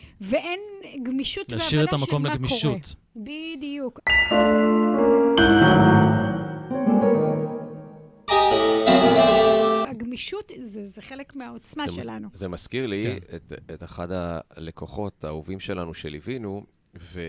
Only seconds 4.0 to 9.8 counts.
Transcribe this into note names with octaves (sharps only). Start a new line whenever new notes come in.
B6 F7
A3 D4 F4
A#3 C#4
G#2 E4 F#6 G6 F#7 G7
G#1 A2 F#3
C4 C#5
G3 G#3 A#3 C4 F4 A4
A#4 B4 C#5
D#3
G4 D#5 G#5 A#5 D6
A2
F#2 F#3 B3 C4 E5 F5
D2 A#2
C5 D5 E5 G5
A3 G4